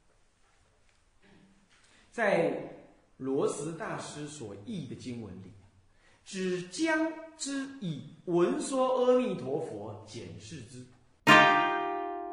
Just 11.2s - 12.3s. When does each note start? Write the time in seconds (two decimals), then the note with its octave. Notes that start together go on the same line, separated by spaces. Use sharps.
11.27 D#4 F4 G4 G5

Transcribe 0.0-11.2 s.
在罗什大师所译的经文里，只将之以闻说阿弥陀佛检视之，